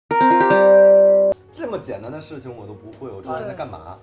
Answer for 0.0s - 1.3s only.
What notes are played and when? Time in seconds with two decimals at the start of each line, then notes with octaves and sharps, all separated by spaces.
0.11 A#4
0.21 C4
0.30 F4
0.40 G4
0.50 G3